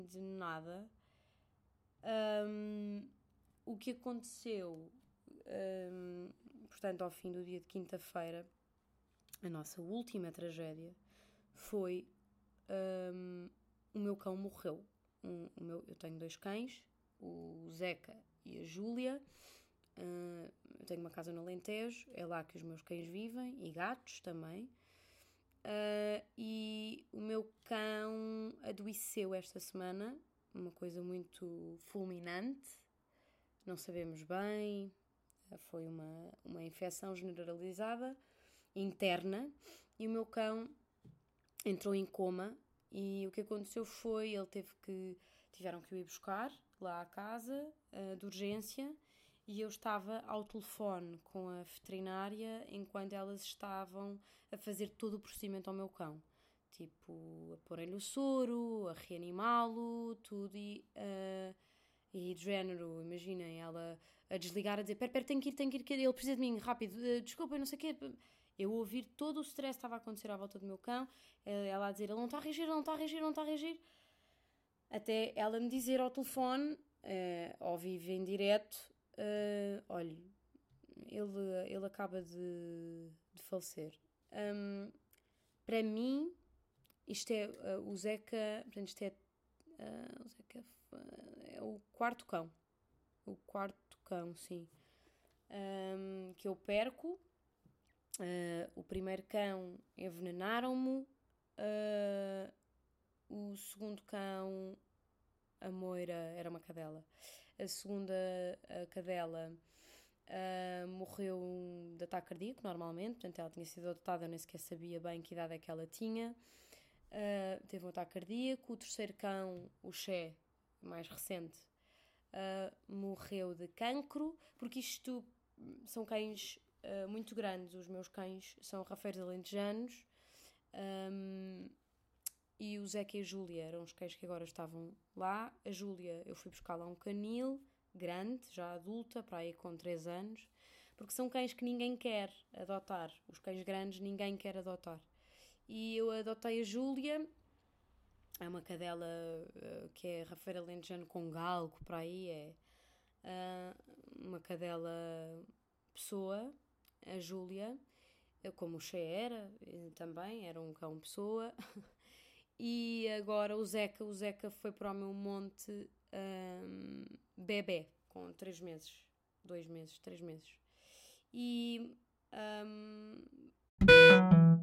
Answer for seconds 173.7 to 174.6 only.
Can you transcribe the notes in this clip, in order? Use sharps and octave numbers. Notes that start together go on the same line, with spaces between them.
F#3
E3 B4
F#3
E3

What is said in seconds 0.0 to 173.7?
de nada. Hum, o que aconteceu, hum, portanto, ao fim do dia de quinta-feira, a nossa última tragédia foi hum, o meu cão morreu. Um- meu, eu tenho dois cães, o Zeca e a Júlia. Hum, eu tenho uma casa no Alentejo, é lá que os meus cães vivem e gatos também. Uh, e o meu cão adoeceu esta semana, uma coisa muito fulminante, não sabemos bem, uh, foi uma, uma infecção generalizada, interna, e o meu cão entrou em coma. E o que aconteceu foi, ele teve que, tiveram que o ir buscar lá à casa, uh, de urgência, e eu estava ao telefone com a veterinária enquanto elas estavam a fazer todo o procedimento ao meu cão. Tipo, a porem-lhe o soro, a reanimá-lo, tudo e. ah, e de género, imaginem, ela a desligar, a dizer: Pera, pera, tenho que ir, tenho que ir, ele precisa de mim, rápido, ah, desculpa, não sei o quê. Eu ouvir todo o stress que estava a acontecer à volta do meu cão, eh, ela a dizer: Ele não está a reagir, ele não está a reagir, ele não está a reagir. Até ela me dizer ao telefone, eh, ao vivo em direto: eh, Olha, ele, ele acaba de, de falecer. Hum, para mim, isto é o Zeca, portanto, isto é, é o quarto cão. O quarto cão, sim. Um, que eu perco. Uh, o primeiro cão envenenaram-me. Uh, o segundo cão, a Moira, era uma cadela. A segunda a cadela uh, morreu de ataque cardíaco, normalmente. Portanto, ela tinha sido adotada, eu nem sequer sabia bem que idade é que ela tinha. Uh, teve um ataque cardíaco. O terceiro cão, o Xé, mais recente, uh, morreu de cancro, porque isto são cães uh, muito grandes. Os meus cães são rafeiros alentejanos. Um, e o Zeca e a Júlia eram os cães que agora estavam lá. A Júlia, eu fui buscar lá um canil grande, já adulta, para aí com 3 anos, porque são cães que ninguém quer adotar. Os cães grandes ninguém quer adotar. E eu adotei a Júlia, é uma cadela uh, que é Rafaela Lentejano com galgo, para aí, é uh, uma cadela pessoa, a Júlia, como o Che era, também, era um cão pessoa. e agora o Zeca, o Zeca foi para o meu monte um, bebê, com 3 meses, 2 meses, 3 meses. E um,